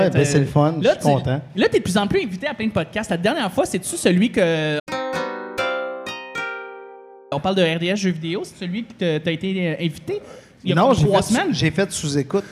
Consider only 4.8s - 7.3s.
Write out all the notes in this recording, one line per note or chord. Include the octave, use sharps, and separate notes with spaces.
C4 D#4
G3 B3 D#4 F#4
C4 E4 C5 D5 F5
D#5 A#5
G4 A#4